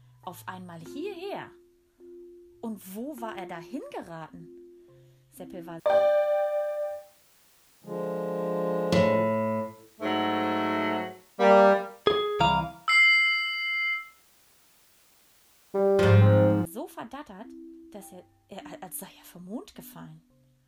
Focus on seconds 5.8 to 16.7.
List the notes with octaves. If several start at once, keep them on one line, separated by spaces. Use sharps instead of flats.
D5 G5
D3 F3 G#3
A2
G#2 F#3 A3
G3 A#3
G#4
C2 E3 F5 A#5
E6 C7
G3
G#2 F3
C4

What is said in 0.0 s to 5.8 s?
auf einmal hierher? Und wo war er da hingeraten? Seppel war